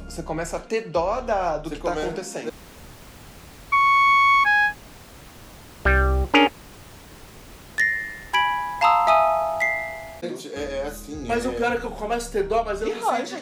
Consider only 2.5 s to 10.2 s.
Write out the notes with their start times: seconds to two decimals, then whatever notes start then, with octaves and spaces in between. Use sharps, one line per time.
3.73 C#6
4.46 G#5
5.85 C2 G3
6.34 C#4 D4 G#4 A#4
7.78 A6 A#6 C7
8.33 G#5 B5 G#6 B6 D7 F#7
8.81 F5 A5 A#5 C6 D#6 E6
9.07 E5 G#5 D#6 E6 D#7
9.60 B6 C7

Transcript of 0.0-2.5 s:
Você começa a ter dó da, do Você que tá come- acontecendo.